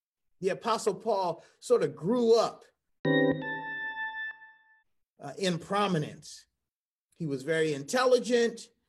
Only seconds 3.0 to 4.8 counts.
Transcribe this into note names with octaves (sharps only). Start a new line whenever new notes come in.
D#3 C4 C#4 G4 B4 A#6
A5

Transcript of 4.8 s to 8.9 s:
uh, in prominence. He was very intelligent